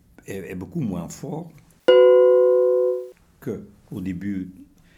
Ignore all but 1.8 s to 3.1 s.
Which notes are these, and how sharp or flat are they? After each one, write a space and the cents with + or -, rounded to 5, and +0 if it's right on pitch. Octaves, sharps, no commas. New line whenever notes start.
F#4 +0 B4 +30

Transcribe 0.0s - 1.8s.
est, beaucoup moins fort